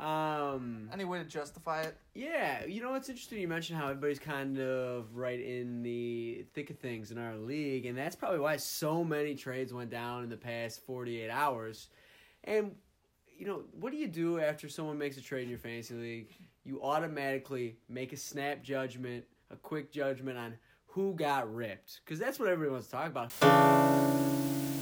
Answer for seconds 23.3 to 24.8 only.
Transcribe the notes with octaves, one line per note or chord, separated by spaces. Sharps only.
C#3 E3 D4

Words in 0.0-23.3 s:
Um, Any way to justify it? Yeah, you know it's interesting. You mentioned how everybody's kind of right in the thick of things in our league, and that's probably why so many trades went down in the past forty eight hours. And you know, what do you do after someone makes a trade in your fantasy league? You automatically make a snap judgment, a quick judgment on who got ripped, because that's what everybody wants to talk about.